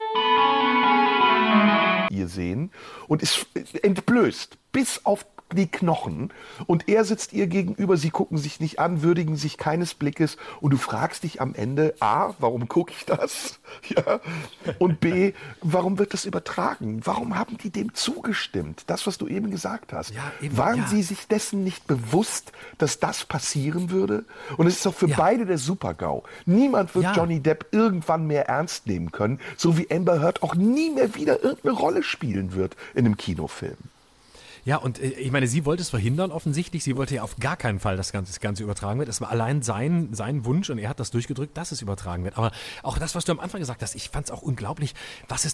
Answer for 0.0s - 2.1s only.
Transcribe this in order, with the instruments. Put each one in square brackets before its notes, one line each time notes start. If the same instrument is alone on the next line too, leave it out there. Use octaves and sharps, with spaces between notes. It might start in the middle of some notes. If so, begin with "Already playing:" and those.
Already playing: [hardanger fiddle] A4
[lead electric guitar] B3
C#4
B3
[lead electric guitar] C#4 [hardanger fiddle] G#4
[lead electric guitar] B3
[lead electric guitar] B3 [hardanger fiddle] F#4
[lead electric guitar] A3
[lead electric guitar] G#3 [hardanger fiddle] E4
[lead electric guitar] G#3
F#3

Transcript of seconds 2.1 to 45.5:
ihr sehen und ist entblößt bis auf die Knochen und er sitzt ihr gegenüber, sie gucken sich nicht an, würdigen sich keines Blickes und du fragst dich am Ende, A, warum gucke ich das? Ja. Und B, warum wird das übertragen? Warum haben die dem zugestimmt? Das, was du eben gesagt hast. Ja, eben, Waren ja. sie sich dessen nicht bewusst, dass das passieren würde? Und es ist doch für ja. beide der Super-GAU. Niemand wird Johnny Depp irgendwann mehr ernst nehmen können, so wie Amber Heard auch nie mehr wieder irgendeine Rolle spielen wird in einem Kinofilm. Ja, und äh, ich meine, sie wollte es verhindern offensichtlich. Sie wollte ja auf gar keinen Fall, dass das Ganze übertragen wird. Es war allein sein, sein Wunsch und er hat das durchgedrückt, dass es übertragen wird. Aber auch das, was du am Anfang gesagt hast, ich fand es auch unglaublich, was es